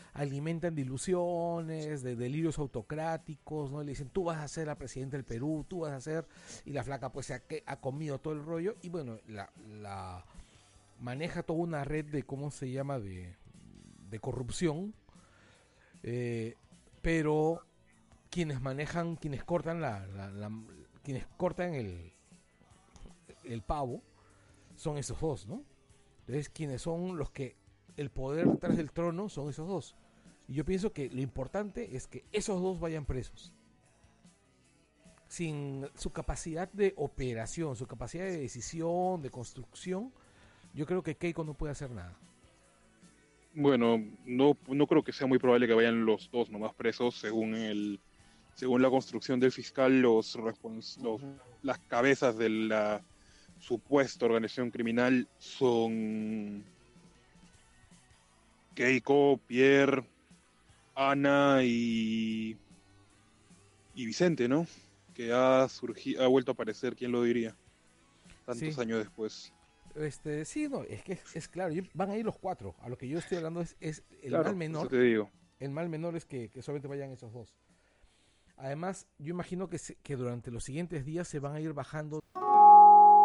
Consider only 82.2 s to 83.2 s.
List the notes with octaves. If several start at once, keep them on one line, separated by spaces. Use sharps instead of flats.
F#4
G#4
C#4
G#3